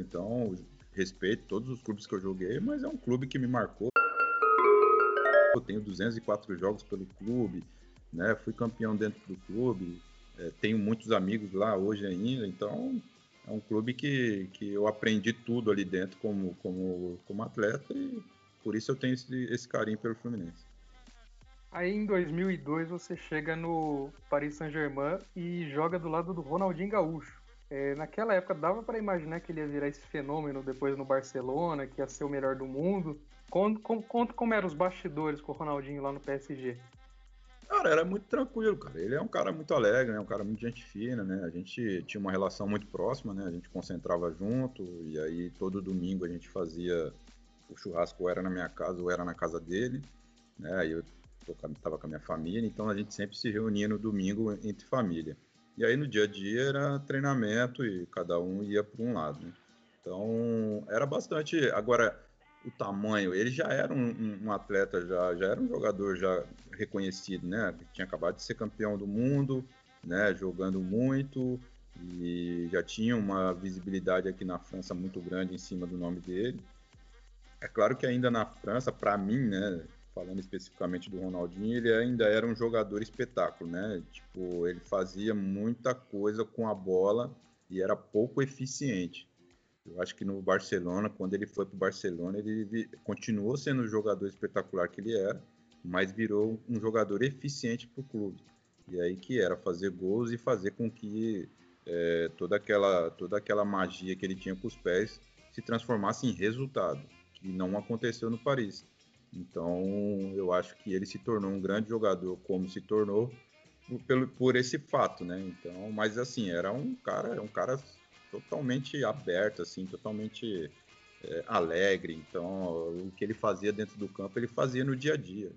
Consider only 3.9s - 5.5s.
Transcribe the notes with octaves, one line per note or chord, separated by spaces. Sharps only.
B4
B4
A4
F#4
G#4
A4
B4
C#5
E5
D5